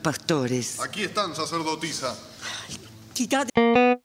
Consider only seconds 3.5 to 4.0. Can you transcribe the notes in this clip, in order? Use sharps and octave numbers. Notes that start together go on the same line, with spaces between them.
A#3
B3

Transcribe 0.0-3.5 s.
pastores. Aquí están, sacerdotisa. Quitad